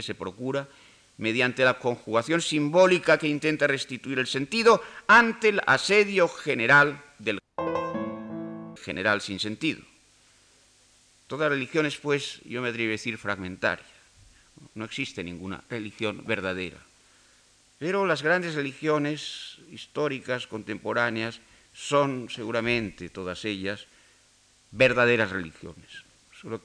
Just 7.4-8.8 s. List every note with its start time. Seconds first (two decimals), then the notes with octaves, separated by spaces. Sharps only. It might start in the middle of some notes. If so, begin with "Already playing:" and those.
7.58 E3 C5
7.67 B4
7.75 C5
7.94 A2 C#5
8.30 E3